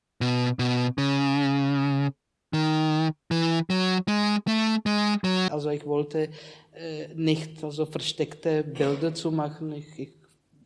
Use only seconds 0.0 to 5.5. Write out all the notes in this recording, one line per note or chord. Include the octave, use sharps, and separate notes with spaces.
B2
B2
C#3
D#3
E3
F#3
G#3
A3
G#3
F#3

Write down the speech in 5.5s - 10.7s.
Also ich wollte äh, nicht also versteckte Bilder zu machen. Ich, ich,